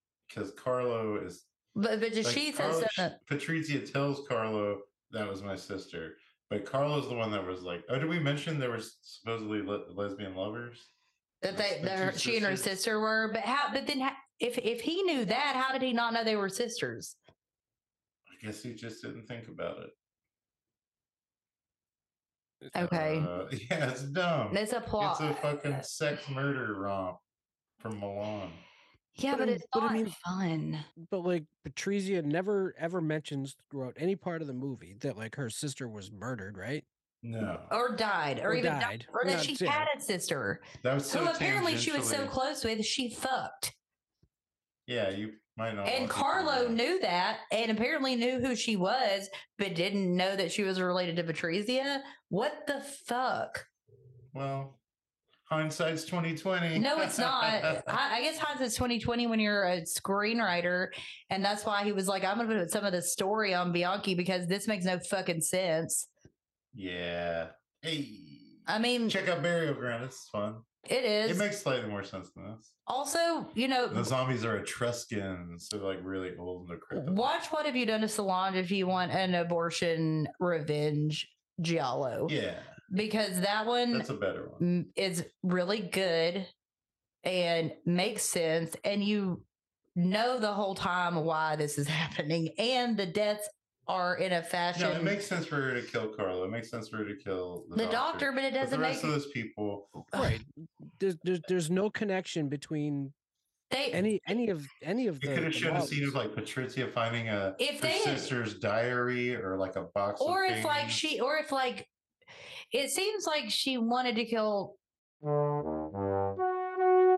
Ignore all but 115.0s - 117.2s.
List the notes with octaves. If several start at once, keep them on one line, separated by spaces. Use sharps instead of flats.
D3
D#2
G2
F#4
F#4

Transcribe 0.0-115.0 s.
because Carlo is. but but just like, she Carlo- says. Patrizia tells Carlo that was my sister, but Carlo's the one that was like, "Oh, did we mention there was supposedly le- lesbian lovers?" that they the that her, she and her sister were. But how? But then how, if if he knew that, how did he not know they were sisters? I guess he just didn't think about it. Okay, Uh, yeah, it's dumb. it's a plot. It's a fucking sex murder romp from Milan. Yeah, But but it's but I mean- fun. But like Patrizia never ever mentions throughout any part of the movie that like her sister was murdered, right? No, or died, or, Or even died. died, or that she dead. had a sister that was so who apparently she was so close with. She fucked, Yeah, you might not. and Carlo know. knew that, and apparently knew who she was, but didn't know that she was related to Patrizia. What the fuck? Well, hindsight's twenty twenty. No, it's not. I, I guess hindsight's twenty twenty when you're a screenwriter, and that's why he was like, "I'm going to put some of the story on Bianchi because this makes no fucking sense." yeah. Hey, I mean, check out Burial Ground. It's fun. it is. It makes slightly more sense than this. also, you know, The zombies are Etruscans, so like really old and decrepit. Watch what have you done to Solange if you want an abortion revenge giallo Yeah, because that one that's a better one. is really good and makes sense and you know the whole time why this is happening and the deaths are in a fashion No, it makes sense for her to kill Carlo. It makes sense for her to kill the, the doctor but it doesn't the make rest of those people, Right. There's, there's there's no connection between they any any of any of you the. could have the shown a scene of like Patricia finding a if her they sister's diary or like a box. of or if like she or if like it seems like she wanted to kill